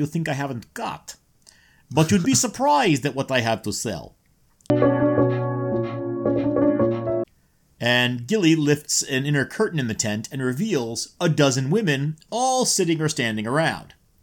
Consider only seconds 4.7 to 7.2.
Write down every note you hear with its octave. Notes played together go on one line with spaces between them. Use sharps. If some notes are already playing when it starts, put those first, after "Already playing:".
Already playing: B2 D4
C#4
D4
B2 C#4
A#2
A#2 C#4
C#4
D4
C#4
D4
A#2 C#5
E5